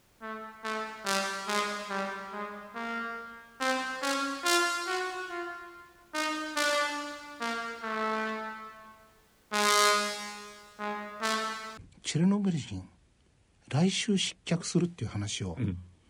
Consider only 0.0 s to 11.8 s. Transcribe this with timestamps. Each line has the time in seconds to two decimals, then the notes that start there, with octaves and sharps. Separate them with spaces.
0.22 A3
0.64 A3
1.05 G3
1.48 G#3
1.90 G3
2.33 G#3
2.75 A#3
3.60 C4
4.02 C#4
4.44 F4
4.87 F#4
5.29 F4
6.14 D#4
6.56 D4
7.41 A#3
7.83 A3
9.53 G#3
10.79 G#3
11.22 A3